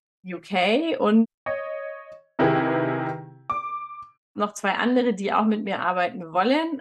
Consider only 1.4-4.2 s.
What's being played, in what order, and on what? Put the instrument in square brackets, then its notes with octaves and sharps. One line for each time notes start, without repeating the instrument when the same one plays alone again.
[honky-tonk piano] C#5 D#5
C3 D#3 E4 G4 G#4 B4
D6